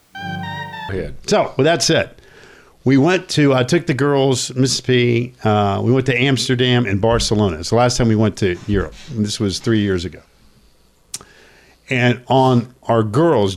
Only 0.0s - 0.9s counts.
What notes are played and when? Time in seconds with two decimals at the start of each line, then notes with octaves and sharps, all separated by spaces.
0.14 G2 D3 F3 G5
0.43 A#5
0.73 A5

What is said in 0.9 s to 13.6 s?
go ahead. So, with that said, we went to. I took the girls, Mississippi. Uh, we went to Amsterdam and Barcelona. It's the last time we went to Europe. And this was three years ago. And on our girls,